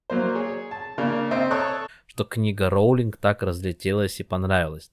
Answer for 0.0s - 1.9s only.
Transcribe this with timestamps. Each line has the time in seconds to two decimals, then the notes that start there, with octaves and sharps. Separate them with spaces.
0.10 F#3 A#3 C5
0.35 G#4 C#5
0.71 A5
0.98 C#3 A#3 D4
1.31 C4 C5 D#5 E5
1.51 A4 C#5 A5 C#6 D#6 F#6